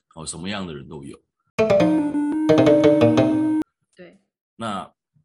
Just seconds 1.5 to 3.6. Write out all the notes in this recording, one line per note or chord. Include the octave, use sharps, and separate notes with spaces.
A3
G3
F3 D#4
D4
D4
D#4
D#3
C3
D3
D3
A#2
C3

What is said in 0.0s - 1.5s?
哦，什么样的人都有。